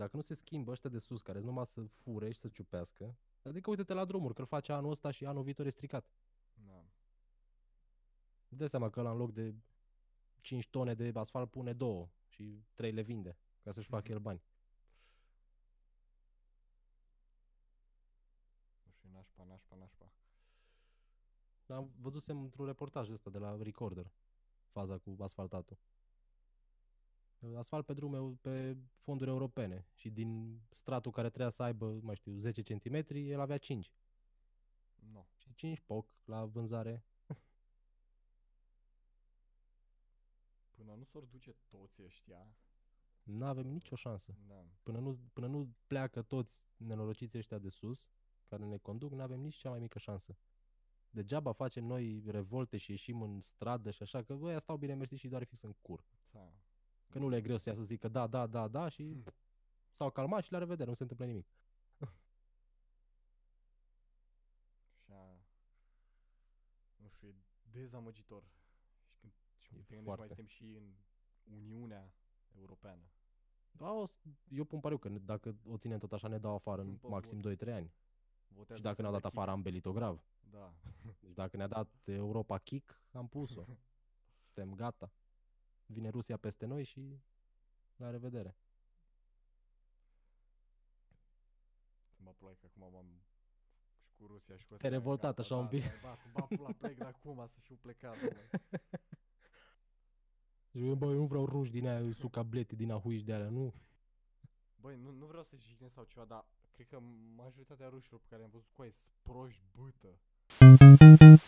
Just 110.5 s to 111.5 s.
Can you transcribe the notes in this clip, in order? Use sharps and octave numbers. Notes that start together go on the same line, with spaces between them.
C3
C#3
D#3
D#3